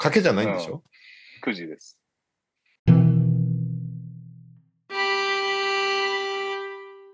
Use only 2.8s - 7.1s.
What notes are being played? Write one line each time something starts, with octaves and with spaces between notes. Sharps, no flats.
B2 D#3 E3 C4
G4 B5